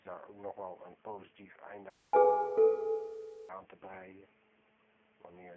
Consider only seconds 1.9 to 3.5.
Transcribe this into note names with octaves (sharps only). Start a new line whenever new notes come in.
G#4 B4 G#5
A4